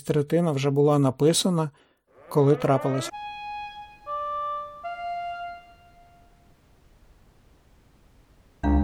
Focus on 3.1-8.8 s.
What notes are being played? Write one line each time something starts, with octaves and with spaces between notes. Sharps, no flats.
G#5
D5
F5
C#2 D4 F5 A#5